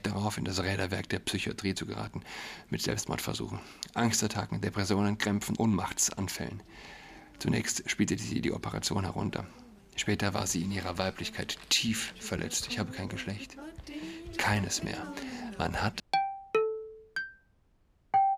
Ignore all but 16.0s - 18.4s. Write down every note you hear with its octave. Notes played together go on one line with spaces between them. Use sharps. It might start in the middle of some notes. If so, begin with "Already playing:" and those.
G5
A4
G6
G5